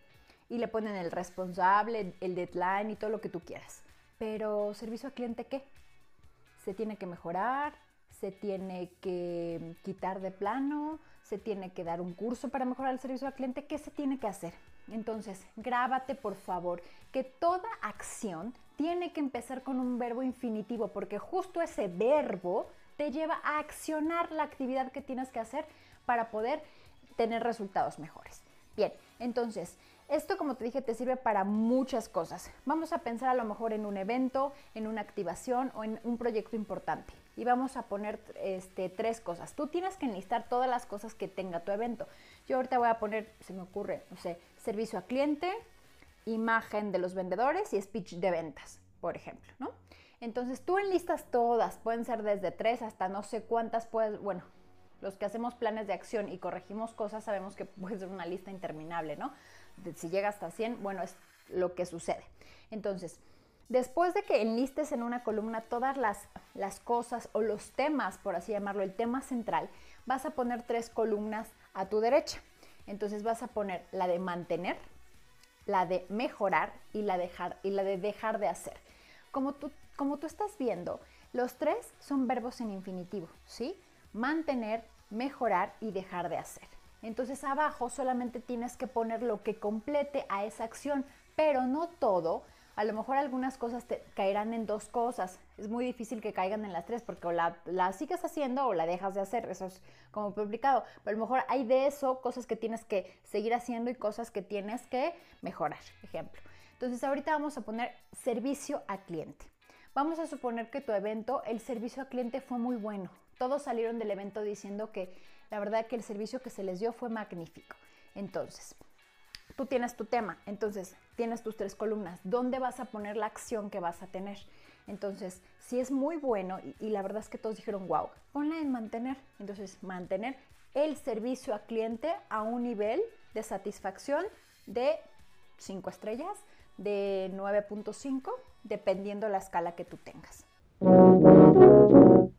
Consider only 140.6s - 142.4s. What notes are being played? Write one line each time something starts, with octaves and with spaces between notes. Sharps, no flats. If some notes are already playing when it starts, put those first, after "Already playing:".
C2 B2 F#3
D#2 D3 F#3
C#2 B2 G#3 F#4
C2 A#2 F#3 C#4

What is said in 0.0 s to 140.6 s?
y le ponen el responsable, el deadline y todo lo que tú quieras. Pero servicio al cliente, ¿qué? Se tiene que mejorar, se tiene que quitar de plano, se tiene que dar un curso para mejorar el servicio al cliente. ¿Qué se tiene que hacer? Entonces, grábate por favor que toda acción tiene que empezar con un verbo infinitivo porque justo ese verbo te lleva a accionar la actividad que tienes que hacer para poder tener resultados mejores. Bien, entonces, esto como te dije te sirve para muchas cosas. Vamos a pensar a lo mejor en un evento, en una activación o en un proyecto importante. Y vamos a poner este, tres cosas. Tú tienes que enlistar todas las cosas que tenga tu evento. Yo ahorita voy a poner, se me ocurre, no sé, servicio a cliente, imagen de los vendedores y speech de ventas, por ejemplo, ¿no? Entonces tú enlistas todas, pueden ser desde tres hasta no sé cuántas puedes, bueno, los que hacemos planes de acción y corregimos cosas sabemos que puede ser una lista interminable, ¿no? si llega hasta 100, bueno, es lo que sucede. Entonces, después de que enlistes en una columna todas las, las cosas o los temas, por así llamarlo, el tema central, vas a poner tres columnas a tu derecha. Entonces vas a poner la de mantener, la de mejorar y la, dejar, y la de dejar de hacer. Como tú, como tú estás viendo, los tres son verbos en infinitivo, ¿sí? Mantener, mejorar y dejar de hacer. Entonces abajo solamente tienes que poner lo que complete a esa acción, pero no todo. A lo mejor algunas cosas te caerán en dos cosas. Es muy difícil que caigan en las tres porque o la, la sigues haciendo o la dejas de hacer. Eso es como complicado. Pero a lo mejor hay de eso cosas que tienes que seguir haciendo y cosas que tienes que mejorar. Ejemplo. Entonces ahorita vamos a poner servicio a cliente. Vamos a suponer que tu evento, el servicio al cliente fue muy bueno. Todos salieron del evento diciendo que la verdad que el servicio que se les dio fue magnífico. Entonces, tú tienes tu tema, entonces tienes tus tres columnas. ¿Dónde vas a poner la acción que vas a tener? Entonces, si es muy bueno y, la verdad es que todos dijeron, wow, ponla en mantener. Entonces, mantener el servicio a cliente a un nivel de satisfacción de 5 estrellas, de 9.5, dependiendo la escala que tú tengas.